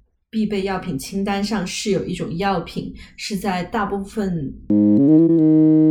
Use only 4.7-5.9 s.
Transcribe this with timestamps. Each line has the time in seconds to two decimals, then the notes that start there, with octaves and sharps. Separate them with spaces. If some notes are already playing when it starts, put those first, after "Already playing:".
Already playing: G#2
4.98 C#3
5.08 D#3
5.18 E3
5.29 E3
5.38 D#3